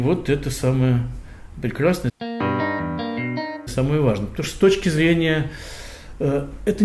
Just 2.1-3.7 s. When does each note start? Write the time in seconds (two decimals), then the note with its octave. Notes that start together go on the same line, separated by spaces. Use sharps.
2.21 A#3
2.40 G2 B2
2.60 D#4
2.79 E2
2.99 A#3
3.18 B2
3.37 D#4